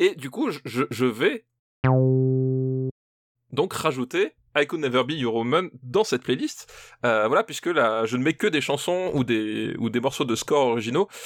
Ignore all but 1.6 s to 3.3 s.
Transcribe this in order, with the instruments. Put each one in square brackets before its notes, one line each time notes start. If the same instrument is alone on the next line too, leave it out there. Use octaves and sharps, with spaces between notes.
[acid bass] C3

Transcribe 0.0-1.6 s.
Et du coup, je, je vais